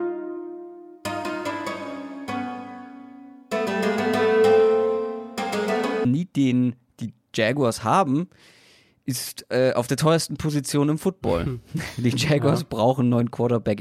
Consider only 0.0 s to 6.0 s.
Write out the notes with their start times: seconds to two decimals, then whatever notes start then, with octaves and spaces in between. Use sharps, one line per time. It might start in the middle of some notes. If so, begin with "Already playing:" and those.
Already playing: D#4 F4
1.05 D#4 F4
1.25 D#4 F4
1.45 D4 E4
1.66 C#4 D#4
2.28 B3 C#4
3.51 A3 B3
3.67 G3 A3
3.82 G#3 A#3
3.98 A3 B3
4.13 A3 B3
4.44 A#3 C4
5.38 A#3 C4
5.52 G#3 A#3
5.68 A3 B3
5.84 B3 C#4